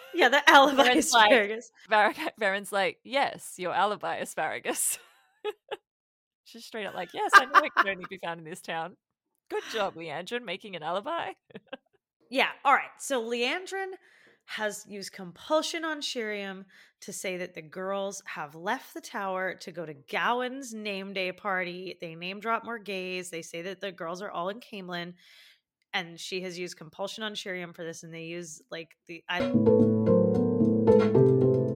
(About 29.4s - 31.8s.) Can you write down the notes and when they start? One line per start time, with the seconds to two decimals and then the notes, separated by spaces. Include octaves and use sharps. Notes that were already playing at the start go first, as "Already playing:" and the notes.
Already playing: B3 B4 C#5
29.54 A2
29.66 A4 B4
29.79 A2
30.06 F#3 A#4 C5
30.34 B3
30.60 A2
30.87 G#3 A4 B4
31.15 C3 G4 A4
31.41 C4 G4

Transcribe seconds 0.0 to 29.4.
Yeah, the alibi Verin's asparagus. Like, Verin's like, yes, your alibi asparagus. She's straight up like, yes, I know it can only be found in this town. Good job, Liandrin, making an alibi. Yeah. All right. So Liandrin has used compulsion on Sheriam to say that the girls have left the tower to go to Gawyn's name day party. They name drop Morgase. They say that the girls are all in Caemlyn. And she has used compulsion on Sheriam for this, and they use like the I